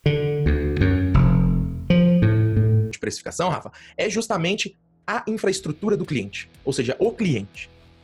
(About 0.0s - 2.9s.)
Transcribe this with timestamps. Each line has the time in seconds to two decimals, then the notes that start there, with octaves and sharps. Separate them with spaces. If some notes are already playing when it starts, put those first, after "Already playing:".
0.06 D3
0.46 D2
0.81 F#2
1.14 F1
1.90 F3
2.22 A2
2.56 A2